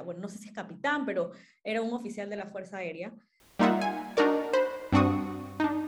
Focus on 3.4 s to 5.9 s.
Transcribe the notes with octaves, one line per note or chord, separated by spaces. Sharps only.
G3 A#3 D#4 F4 E5 F#5
G#5
D4 D#4 F#4 A#4 D5
C5 B5 F#6
G2 C4 D4 F#4 C#6 D#6
D4 D#4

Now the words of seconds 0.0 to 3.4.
Bueno, no sé si es capitán, pero era un oficial de la Fuerza Aérea,